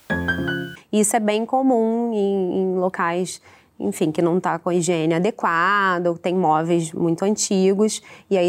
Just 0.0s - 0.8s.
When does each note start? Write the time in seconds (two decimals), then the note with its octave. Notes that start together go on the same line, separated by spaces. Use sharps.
0.10 F2 G#6
0.28 G6
0.38 C#3 F3
0.48 F#6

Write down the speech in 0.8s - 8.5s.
E isso é bem comum em, em locais enfim, que não está com a higiene adequada, ou tem móveis muito antigos, e aí